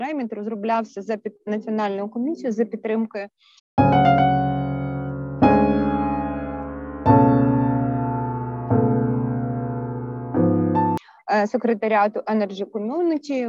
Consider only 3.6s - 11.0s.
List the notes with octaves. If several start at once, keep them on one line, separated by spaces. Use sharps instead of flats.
D2 C#3 F#3 G#5
F#5
F5
F#5
D2 D3 G#3 C#4 G#5
C#2 B2 A3 C#4 A5
C#2 B2 A3
G#2 F3 B3
A5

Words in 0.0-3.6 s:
реміт розроблявся за під національною комісією за підтримки